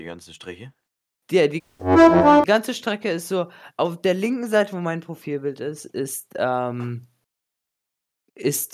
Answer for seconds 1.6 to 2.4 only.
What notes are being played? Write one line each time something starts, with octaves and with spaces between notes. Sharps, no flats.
F#2
E4
F2
D4